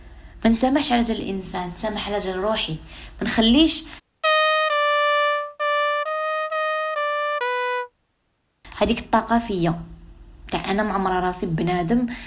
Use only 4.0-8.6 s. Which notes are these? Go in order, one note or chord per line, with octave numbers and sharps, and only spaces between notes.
D#5
D5
D5
D#5
D#5
D5
B4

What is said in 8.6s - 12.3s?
هذيك الطاقة فيا. تاع أنا معمره راسي بنادم